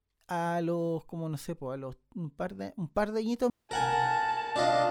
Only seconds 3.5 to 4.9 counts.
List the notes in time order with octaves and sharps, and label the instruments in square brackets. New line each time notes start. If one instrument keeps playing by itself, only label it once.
[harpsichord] A#4 F#5 G#5 [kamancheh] A5
[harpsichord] D4 F4 D#5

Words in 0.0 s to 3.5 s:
a los, como no sé, pues, a los un par de, un par de añitos